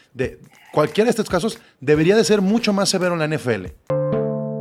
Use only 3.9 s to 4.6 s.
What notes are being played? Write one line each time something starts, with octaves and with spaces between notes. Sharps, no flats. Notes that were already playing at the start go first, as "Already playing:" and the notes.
Already playing: D3 C5
A3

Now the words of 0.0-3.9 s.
de cualquiera de estos casos, debería de ser mucho más severo en la NFL.